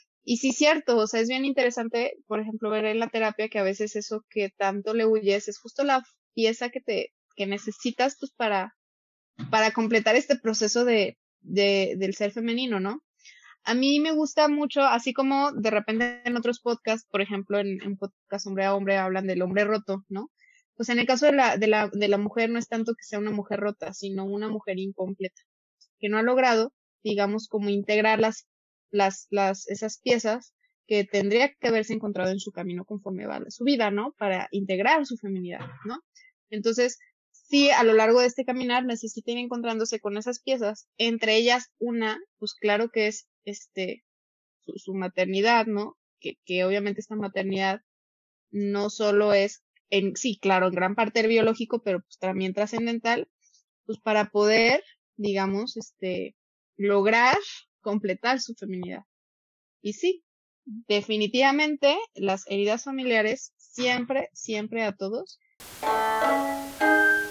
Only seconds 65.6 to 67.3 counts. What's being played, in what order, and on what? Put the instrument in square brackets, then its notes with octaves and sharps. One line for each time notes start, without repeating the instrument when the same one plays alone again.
[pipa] D3 A3
C#4 E5
[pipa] D#4 G#4 [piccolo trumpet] G6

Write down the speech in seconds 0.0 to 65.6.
y sí cierto, o sea, es bien interesante, por ejemplo, ver en la terapia que a veces eso que tanto le huyes es justo la pieza que te, que necesitas pues para, para completar este proceso de, de, del ser femenino, ¿no? A mí me gusta mucho, así como de repente en otros podcasts, por ejemplo, en, en podcast hombre a hombre hablan del hombre roto, ¿no? Pues en el caso de la, de la, de la mujer no es tanto que sea una mujer rota, sino una mujer incompleta, que no ha logrado, digamos, como integrar las, las, las, esas piezas que tendría que haberse encontrado en su camino conforme va su vida, ¿no? Para integrar su feminidad, ¿no? Entonces, sí, a lo largo de este caminar necesita ir encontrándose con esas piezas, entre ellas una, pues claro que es este, su, maternidad, ¿no? Que, que obviamente esta maternidad no solo es en, sí, claro, en gran parte biológico, pero pues también trascendental, pues para poder, digamos, este, lograr completar su feminidad. Y sí, definitivamente las heridas familiares siempre, siempre a todos